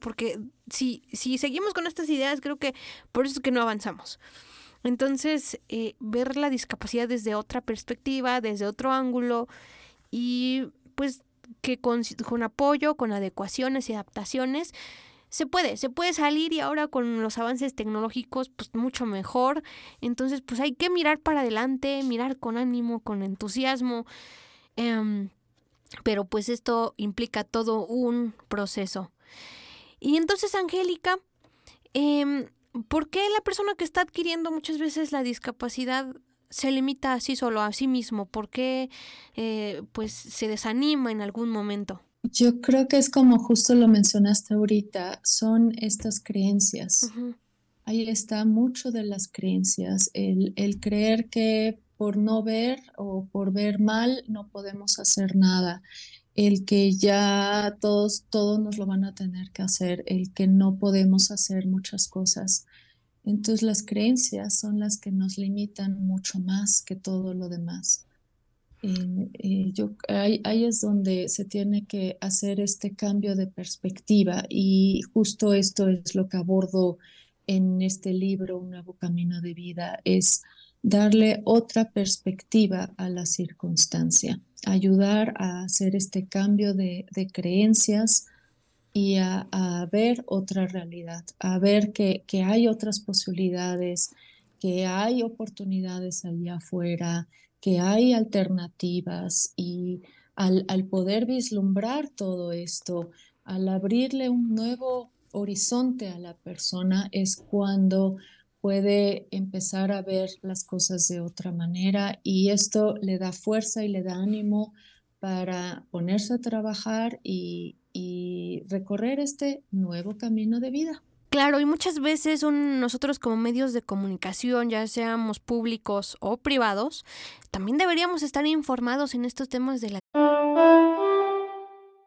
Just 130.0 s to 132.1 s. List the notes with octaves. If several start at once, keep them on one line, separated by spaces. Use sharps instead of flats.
D4
E4
G4